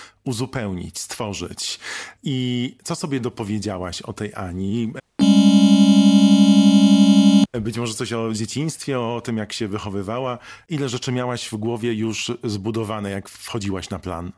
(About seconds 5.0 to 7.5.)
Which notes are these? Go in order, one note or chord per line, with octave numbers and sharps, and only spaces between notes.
G3 G#3 C#4